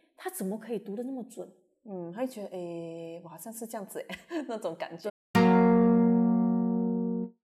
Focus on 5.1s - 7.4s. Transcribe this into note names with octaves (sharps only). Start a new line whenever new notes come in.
F#3 A#3 A#4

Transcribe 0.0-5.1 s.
他怎么可以读的那么准？嗯，他会觉得，哎，我好像是这样子，诶那种感觉。